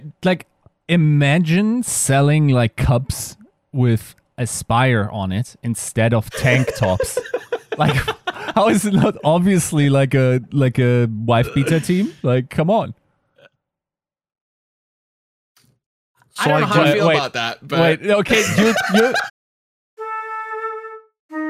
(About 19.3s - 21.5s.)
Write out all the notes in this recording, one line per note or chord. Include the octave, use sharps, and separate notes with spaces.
A4
D#4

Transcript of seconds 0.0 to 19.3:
Ju- Like, imagine selling like cups with Aspire on it instead of tank tops. like, how is it not obviously like a like a wife beater team? Like, come on. I don't know how Wait, I feel wait, about that, but wait, okay, you, you